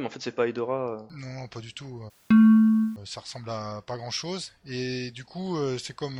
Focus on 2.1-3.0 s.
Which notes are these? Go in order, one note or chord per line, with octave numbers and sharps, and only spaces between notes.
A3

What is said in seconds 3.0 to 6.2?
Ça ressemble à pas grand chose. Et du coup, c'est comme.